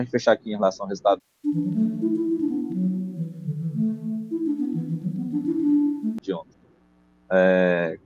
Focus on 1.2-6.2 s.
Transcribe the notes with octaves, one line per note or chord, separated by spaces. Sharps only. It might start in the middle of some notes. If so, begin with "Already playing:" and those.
D4
E3
F#3
A3
E4
E4
E4
D4
B3
E3
F#3
E3
E3
D3
E3
A3
E4
D4
B3
E3
E3
F#3
B3
D4
E4
D4
A3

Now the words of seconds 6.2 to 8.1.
de ontem. É,